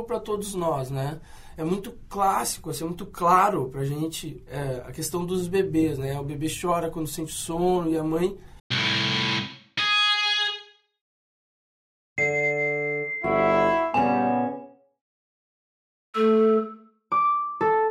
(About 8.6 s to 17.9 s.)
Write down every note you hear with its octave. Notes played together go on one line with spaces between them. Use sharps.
C2 A2
G#4
D3 C7
G1 E4 F#4 E5
A#2 C#3 G3 B3 C#4 G#5
A3 A4
D6
A4